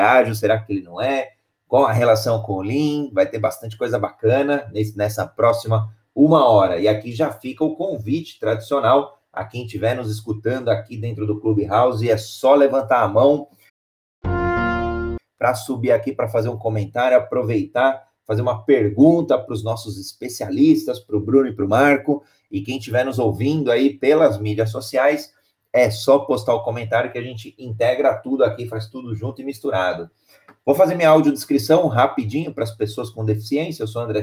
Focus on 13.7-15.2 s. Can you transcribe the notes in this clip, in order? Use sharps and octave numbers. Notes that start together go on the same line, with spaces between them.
F1 F#2 F4
D#1 A#2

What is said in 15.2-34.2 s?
para subir aqui para fazer um comentário, aproveitar, fazer uma pergunta para os nossos especialistas, para o Bruno e para o Marco. E quem estiver nos ouvindo aí pelas mídias sociais, é só postar o comentário que a gente integra tudo aqui, faz tudo junto e misturado. Vou fazer minha audiodescrição rapidinho para as pessoas com deficiência. Eu sou André